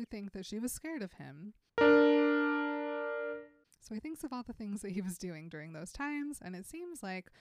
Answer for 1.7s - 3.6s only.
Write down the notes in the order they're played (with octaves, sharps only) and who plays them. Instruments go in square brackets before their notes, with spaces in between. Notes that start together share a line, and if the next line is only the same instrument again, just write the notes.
[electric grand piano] D4 A#4